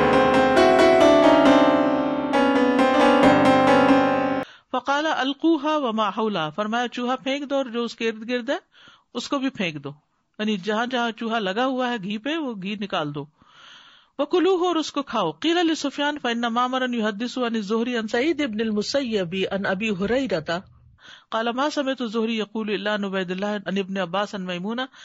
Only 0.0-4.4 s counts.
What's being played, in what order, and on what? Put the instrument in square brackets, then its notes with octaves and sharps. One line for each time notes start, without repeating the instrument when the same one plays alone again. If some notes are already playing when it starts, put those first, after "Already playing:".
Already playing: [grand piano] E1 D2 C3 D#3 B3 C4
C4
C4
E4 F#4
E4 F#4
D4 E4
C#4 D#4
C#4
C4 D4
B3 C#4
B3
C4
D4
B3 C#4
A1 G2 D3 C4
C4
B3 C#4
C4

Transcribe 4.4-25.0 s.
فقال القوها وما حولها فرمایا، چوہا پھینک دو اور جو اس کے ارد گرد ہے، اس کو بھی پھینک دو۔ یعنی جہاں جہاں چوہا لگا ہوا ہے گھی پہ، وہ گھی نکال دو۔ وہ کلو ہو اور اس کو کھاؤ۔ قیل علی سفیان فن مامر ان حدیث ان ظہری ان سعید ابن المسیبی ان ابی ہریرہ قال ما سمعت الزهري يقول الا عبيد الله ان ابن عباس ان ميمونه